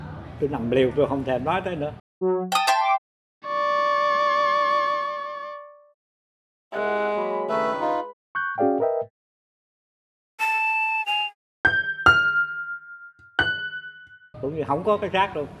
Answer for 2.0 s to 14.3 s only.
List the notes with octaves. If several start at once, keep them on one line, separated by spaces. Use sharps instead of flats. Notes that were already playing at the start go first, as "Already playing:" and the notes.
F#3
G5 A5 D#6
E5 G5 C6
D6
D5 C#6
C2 G#3 E5 F#5
F#3 A#3 B5
C#2 G2 D#3 A3 B4 E5
D#4 F4
C#6 F#6 G6
C#4 F#4 G#4 D5 F5 G5
A#4 B4 D#5 E5 G5
A5 E7
G#5 F7
G6
F6
F#6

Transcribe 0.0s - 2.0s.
tôi nằm liều, tôi không thèm nói tới nữa.